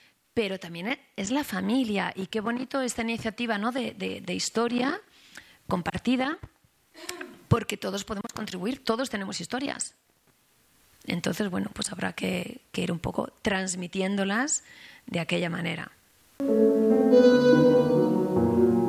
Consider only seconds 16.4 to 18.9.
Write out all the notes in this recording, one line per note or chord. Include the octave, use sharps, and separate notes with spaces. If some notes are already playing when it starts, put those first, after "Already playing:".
Already playing: C#4
A3
A3
C4
B3 B4
D3
D#3
A#3
F#3
F#3
A#2
F#3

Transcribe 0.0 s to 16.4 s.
pero también es la familia. Y qué bonito esta iniciativa ¿no? de, de, de historia compartida, porque todos podemos contribuir, todos tenemos historias. Entonces, bueno, pues habrá que, que, ir un poco transmitiéndolas de aquella manera.